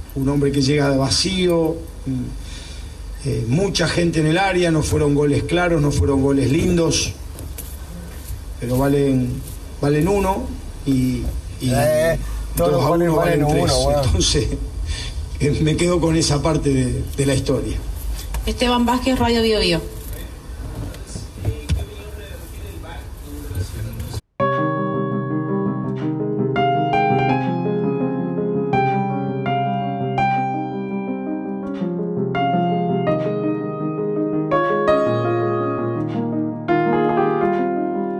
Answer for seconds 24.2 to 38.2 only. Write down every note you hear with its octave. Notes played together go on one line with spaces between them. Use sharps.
C3 C#5
D#3
G3
C3
C3
D#3
G3
C3
C3
D#3
G#3
C3
C3 F5
D#3
G#3 G5
C3
G5
C4 G#5
F3
G#3
C#3
C4
F3
G#3
C#3
C3 G5
G3
C#4
C3
C3 F5
G3
C#4
C3
G3 G5
C4
D#4
G3
G3
C4
D#4
G3
C#4
F3
G#3
C3
C#4 F5
F3
G#3
C3
D#3 D#5
G#3
D#4
D#3
D#3
G#3
D#4
D#3
F4 C#5
G#3
C#4 D#5
A#2
F4
G#3
C#4
A#2
D#3
A#3
D#4
D#3
D#3 F4
A#3
G#4
D#4 G#4
G4
D#3
G3 F4
C4
D#4
G3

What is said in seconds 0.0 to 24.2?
un hombre que llega de vacío, mm, eh, mucha gente en el área, no fueron goles claros, no fueron goles lindos, pero valen, valen uno y, y Eh, todos dos los a goles uno valen valen tres. uno. Entonces, eh, me quedo con esa parte de, de la historia. Esteban Vázquez, Radio Bio Bio.